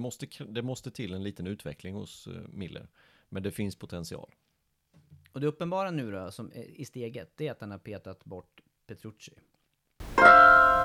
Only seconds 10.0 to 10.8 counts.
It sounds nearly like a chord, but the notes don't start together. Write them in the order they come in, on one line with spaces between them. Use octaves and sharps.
C5 F5 E5